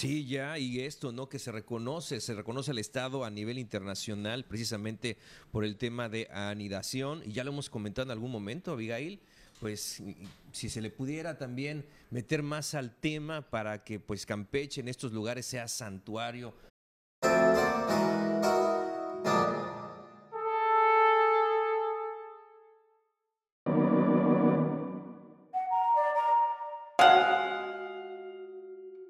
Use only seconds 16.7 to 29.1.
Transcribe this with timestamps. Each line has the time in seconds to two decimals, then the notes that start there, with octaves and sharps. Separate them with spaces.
17.23 D2 F3 C4 A4 E5 G5
17.54 A#3 C5 D5 F#5
17.88 E3 G#3 F#4 A#4 B4
18.43 E4 F#4 A#4 D#5 C#6
19.25 F2 A#2 D3 G#3 D4 D#6
20.34 G#4 A4
23.66 D#3 F#3 A#3 B3 C#4 D5
25.53 F#5
25.70 A#5
25.95 D5
26.15 A#5
26.99 G#3 F#4 F5 F#5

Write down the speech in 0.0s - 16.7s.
Sí, ya, y esto, ¿no? Que se reconoce, se reconoce el Estado a nivel internacional precisamente por el tema de anidación, y ya lo hemos comentado en algún momento, Abigail, pues si se le pudiera también meter más al tema para que pues Campeche en estos lugares sea santuario